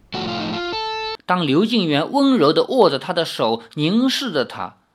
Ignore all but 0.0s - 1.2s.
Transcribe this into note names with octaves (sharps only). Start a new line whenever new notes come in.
A2 F3 A3 F#4
F4
D#4
F4
A4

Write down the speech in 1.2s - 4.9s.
当刘静元温柔地握着他的手，凝视着他，